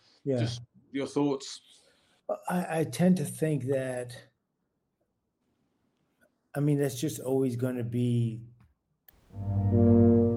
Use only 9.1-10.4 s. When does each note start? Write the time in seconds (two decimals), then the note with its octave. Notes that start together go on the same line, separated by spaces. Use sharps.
9.31 A1 G2 A#3
9.72 A#2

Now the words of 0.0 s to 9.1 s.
Yeah. Just your thoughts? I, I tend to think that I mean that's just always going to be